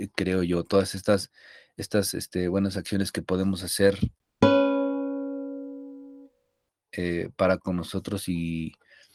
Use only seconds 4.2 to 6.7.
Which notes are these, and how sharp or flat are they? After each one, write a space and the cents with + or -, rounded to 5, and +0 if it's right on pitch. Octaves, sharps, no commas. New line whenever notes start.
C#4 +0 B4 +0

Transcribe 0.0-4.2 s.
creo yo, todas estas, estas este, buenas acciones que podemos hacer